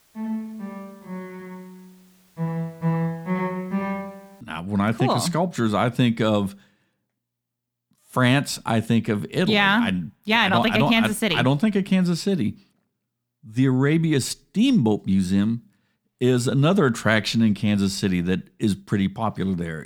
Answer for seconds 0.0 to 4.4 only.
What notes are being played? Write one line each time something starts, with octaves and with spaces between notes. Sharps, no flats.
A3
G3
F#3
E3
E3
F#3
G3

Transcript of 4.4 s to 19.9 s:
Now, when I think of sculptures, I think of France. I think of Italy. Yeah. Yeah, I don't think of Kansas I- City. I don't think of Kansas City. The Arabia Steamboat Museum is another attraction in Kansas City that is pretty popular there.